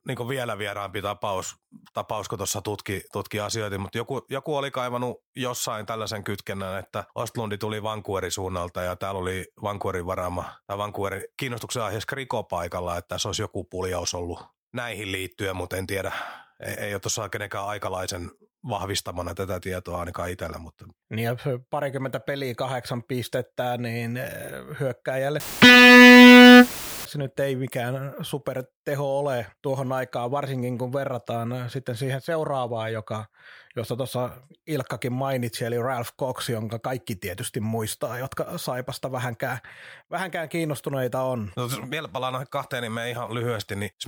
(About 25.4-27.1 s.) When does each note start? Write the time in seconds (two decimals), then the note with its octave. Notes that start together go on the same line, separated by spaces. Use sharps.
25.64 B3